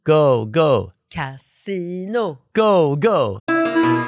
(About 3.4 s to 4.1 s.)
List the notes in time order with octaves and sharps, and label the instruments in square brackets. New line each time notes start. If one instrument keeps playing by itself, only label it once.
[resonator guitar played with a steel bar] E4
A#3
[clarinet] E4
[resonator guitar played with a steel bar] B2